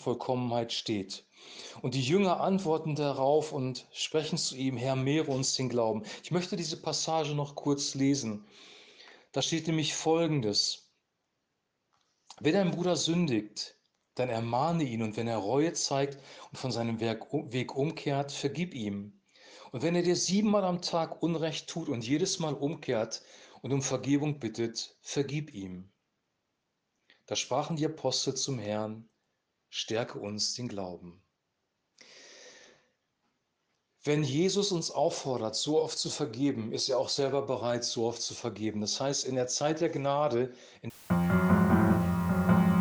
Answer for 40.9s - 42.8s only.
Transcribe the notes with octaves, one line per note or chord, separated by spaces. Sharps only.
F2
F#2
F2 G#2
F#2 A2
F2
F#2
F2 G#2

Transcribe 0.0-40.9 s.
Vollkommenheit steht. Und die Jünger antworten darauf und sprechen zu ihm, Herr, mehre uns den Glauben. Ich möchte diese Passage noch kurz lesen. Da steht nämlich Folgendes. Wenn ein Bruder sündigt, dann ermahne ihn und wenn er Reue zeigt und von seinem Weg umkehrt, vergib ihm. Und wenn er dir siebenmal am Tag Unrecht tut und jedes Mal umkehrt und um Vergebung bittet, vergib ihm. Da sprachen die Apostel zum Herrn, stärke uns den Glauben. Wenn Jesus uns auffordert, so oft zu vergeben, ist er auch selber bereit, so oft zu vergeben. Das heißt, in der Zeit der Gnade, in